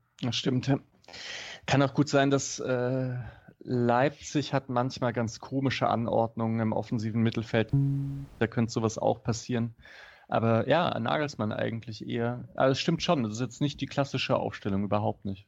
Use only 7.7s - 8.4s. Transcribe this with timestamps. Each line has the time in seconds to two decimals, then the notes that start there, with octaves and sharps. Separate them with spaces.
7.73 C#3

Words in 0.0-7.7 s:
Das stimmt. ja. Kann auch gut sein, dass äh, Leipzig hat manchmal ganz komische Anordnungen im offensiven Mittelfeld.